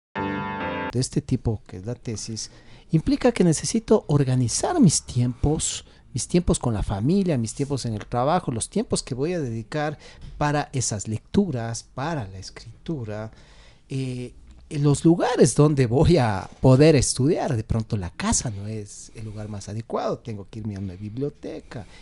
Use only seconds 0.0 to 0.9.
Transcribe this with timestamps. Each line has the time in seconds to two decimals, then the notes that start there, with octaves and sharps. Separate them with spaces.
0.16 D2 G2
0.38 D3
0.60 F2 C4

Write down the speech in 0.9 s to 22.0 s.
de este tipo, que es la tesis, implica que necesito organizar mis tiempos, mis tiempos con la familia, mis tiempos en el trabajo, los tiempos que voy a dedicar para esas lecturas, para la escritura, eh, los lugares donde voy a poder estudiar. De pronto la casa no es el lugar más adecuado, tengo que irme a una biblioteca,